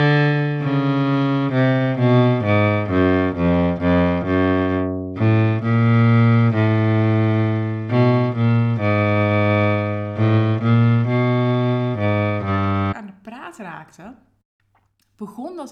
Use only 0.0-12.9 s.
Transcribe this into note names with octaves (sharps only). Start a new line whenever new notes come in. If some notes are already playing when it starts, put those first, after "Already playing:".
Already playing: D3
C#3
C3
B2
G#2
F#2
F2
F2
F#2
A2
A#2
A2
B2
A#2
G#2
A2
A#2
B2
G#2
G2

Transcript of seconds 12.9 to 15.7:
aan de praat raakten, begon dat